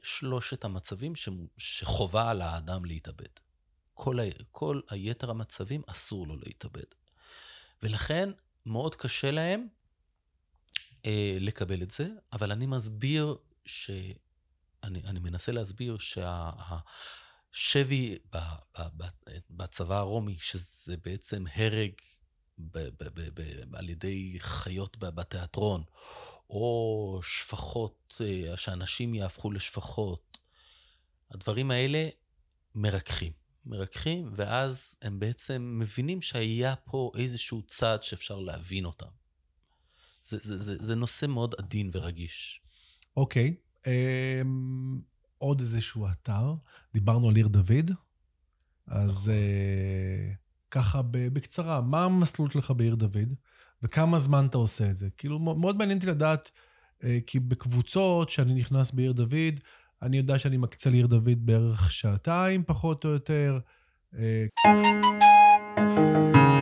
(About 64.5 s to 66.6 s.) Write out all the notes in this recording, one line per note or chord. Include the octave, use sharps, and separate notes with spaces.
A#5
G#3 G#5
A#5
B5
G#5
G#3
D#3
D#3
C#3